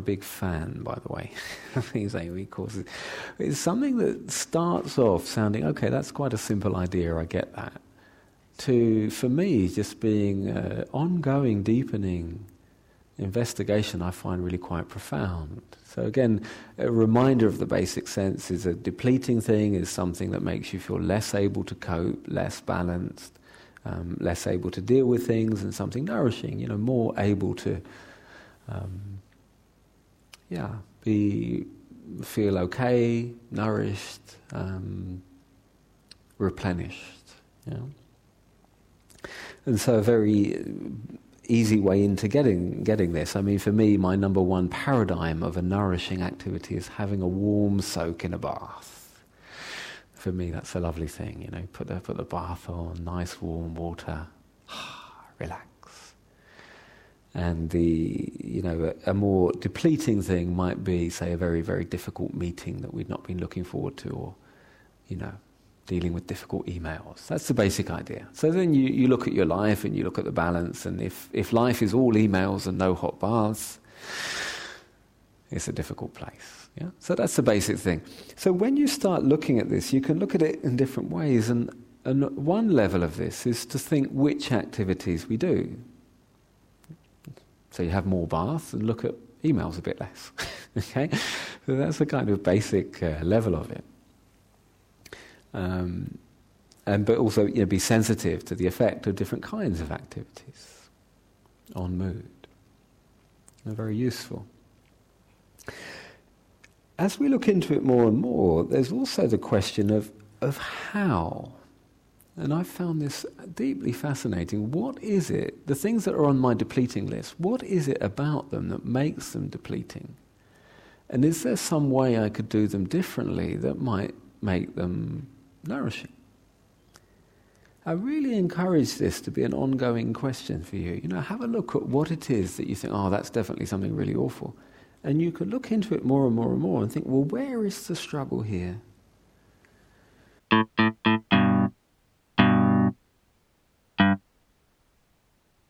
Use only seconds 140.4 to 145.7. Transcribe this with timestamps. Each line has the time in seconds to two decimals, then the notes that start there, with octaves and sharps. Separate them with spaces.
140.52 A2
140.79 A2
141.06 A2
141.32 G2 B2
142.39 G2 B2
144.00 G2